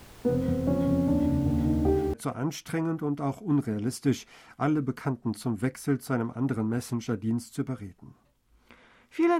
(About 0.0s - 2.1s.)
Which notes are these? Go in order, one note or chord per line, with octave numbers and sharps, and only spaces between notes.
B3
F1 C4
E2
F3 C#4
F2
D#2 D4
C#3
D#2
D#3
D2 G4